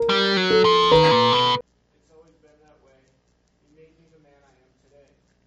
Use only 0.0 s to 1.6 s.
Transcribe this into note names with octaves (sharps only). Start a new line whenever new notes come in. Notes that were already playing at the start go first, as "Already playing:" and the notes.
Already playing: A#4
G3
F#3
A4
F3
D#3 B4
A#2
B2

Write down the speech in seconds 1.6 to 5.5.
it's always been that way. You made me the man I am today.